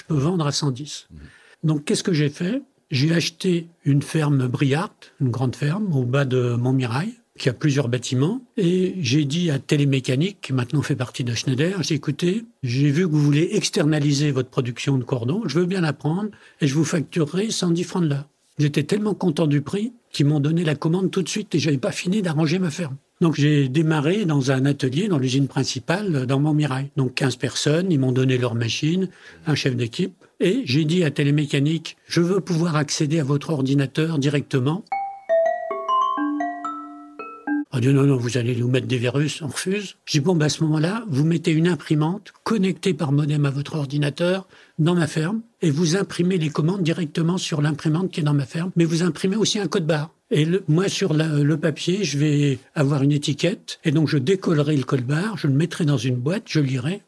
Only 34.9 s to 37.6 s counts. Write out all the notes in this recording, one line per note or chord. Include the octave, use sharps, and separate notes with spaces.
G5
E5
F5
G4
C6
C#6
D4
F5
E6
A#4
D4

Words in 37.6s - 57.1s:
On a dit non, non, vous allez nous mettre des virus, on refuse. J'ai dit bon, bah, à ce moment-là, vous mettez une imprimante connectée par modem à votre ordinateur dans ma ferme et vous imprimez les commandes directement sur l'imprimante qui est dans ma ferme, mais vous imprimez aussi un code barre. Et moi, sur le papier, je vais avoir une étiquette, et donc je décollerai le code barre, je le mettrai dans une boîte, je lirai.